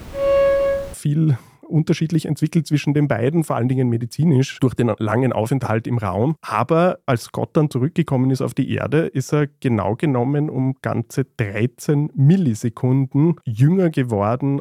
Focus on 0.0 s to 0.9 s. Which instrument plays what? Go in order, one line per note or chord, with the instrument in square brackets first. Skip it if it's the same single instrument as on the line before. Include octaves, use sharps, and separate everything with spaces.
[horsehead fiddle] C#5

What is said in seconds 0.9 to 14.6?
viel unterschiedlich entwickelt zwischen den beiden, vor allen Dingen medizinisch, durch den langen Aufenthalt im Raum. Aber als Gott dann zurückgekommen ist auf die Erde, ist er genau genommen um ganze 13 Millisekunden jünger geworden